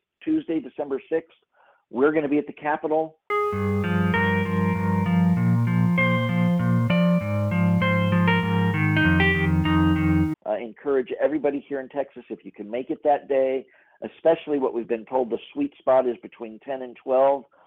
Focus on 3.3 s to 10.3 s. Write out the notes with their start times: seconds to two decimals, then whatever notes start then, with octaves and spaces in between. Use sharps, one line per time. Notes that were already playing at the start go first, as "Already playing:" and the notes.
Already playing: G#4
3.52 G2
3.84 F3
4.14 G2 A#4
4.45 F3
4.75 G2
5.06 F3
5.37 A#2
5.67 F3
5.98 A#2 C5
6.29 F3
6.59 A#2
6.90 F3 D5
7.21 G#2
7.51 F3
7.81 G#2 C5
8.12 F3
8.28 A#4
8.43 G#2
8.74 D#3
8.97 D#4
9.04 F2
9.20 G4
9.34 D#3
9.65 F2 D#4
9.96 D#3